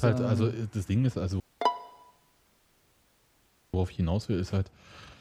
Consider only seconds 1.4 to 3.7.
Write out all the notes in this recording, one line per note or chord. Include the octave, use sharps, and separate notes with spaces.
F5 B5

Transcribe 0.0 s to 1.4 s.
halt, also das Ding ist, also